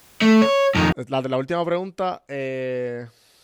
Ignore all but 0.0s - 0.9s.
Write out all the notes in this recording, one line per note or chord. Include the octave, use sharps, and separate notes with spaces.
A3
C#5
F2 D#3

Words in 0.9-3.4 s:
La, la última pregunta, eh,